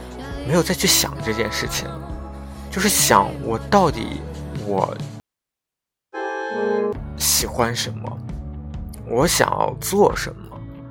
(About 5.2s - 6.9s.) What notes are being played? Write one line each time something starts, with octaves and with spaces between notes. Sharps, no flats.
E4 G4 A4 C5 G#5
A#2 G#3 A#3